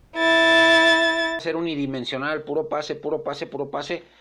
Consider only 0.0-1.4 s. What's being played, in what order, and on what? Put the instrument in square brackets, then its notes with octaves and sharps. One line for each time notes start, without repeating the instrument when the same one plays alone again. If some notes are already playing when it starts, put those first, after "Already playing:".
[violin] E4 A6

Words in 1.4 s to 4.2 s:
ser unidimensional, puro pase, puro pase, puro pase,